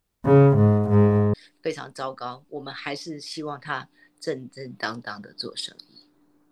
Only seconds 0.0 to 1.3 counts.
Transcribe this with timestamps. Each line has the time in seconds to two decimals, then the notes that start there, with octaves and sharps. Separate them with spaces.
0.26 C#3
0.58 G#2
0.90 G#2